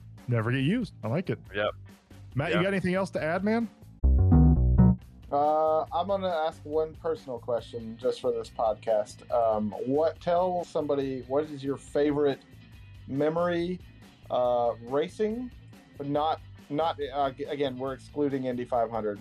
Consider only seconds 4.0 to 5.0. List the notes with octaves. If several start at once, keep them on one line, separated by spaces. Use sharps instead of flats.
C2
F#2
C#2 G2 D#3 B3
B1
C#2 B2 F#3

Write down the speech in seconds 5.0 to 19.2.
Uh, I'm gonna ask one personal question just for this podcast. Um, what tell somebody what is your favorite memory uh, racing? But not not uh, again. We're excluding Indy 500.